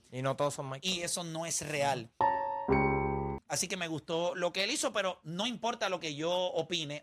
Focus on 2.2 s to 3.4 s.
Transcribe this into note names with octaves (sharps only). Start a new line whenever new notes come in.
C#5 A5 A#5
C#2 G4 C#7